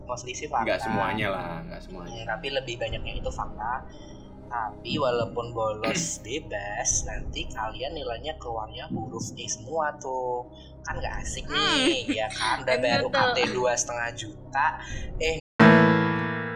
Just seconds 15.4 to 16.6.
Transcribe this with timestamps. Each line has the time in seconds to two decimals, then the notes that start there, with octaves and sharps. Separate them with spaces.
15.60 A2 E3 A#3